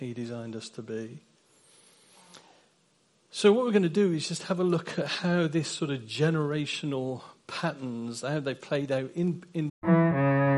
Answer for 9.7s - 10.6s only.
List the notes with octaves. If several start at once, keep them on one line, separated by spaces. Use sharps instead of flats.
E3
C#3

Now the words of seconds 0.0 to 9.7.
He designed us to be. So what we're going to do is just have a look at how this sort of generational patterns, how they played out in, in